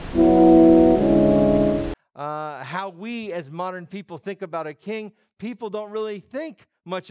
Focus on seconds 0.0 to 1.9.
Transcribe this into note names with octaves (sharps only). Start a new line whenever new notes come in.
F#3 B3 E4
D3 G#3 C#4 E4